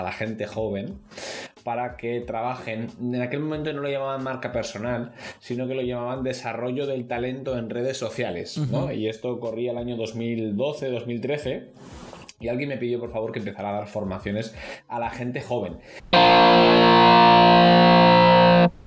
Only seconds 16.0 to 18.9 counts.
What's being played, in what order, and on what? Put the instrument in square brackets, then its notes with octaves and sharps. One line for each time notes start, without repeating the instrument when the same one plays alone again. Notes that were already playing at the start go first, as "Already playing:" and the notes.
[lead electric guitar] F3 A#3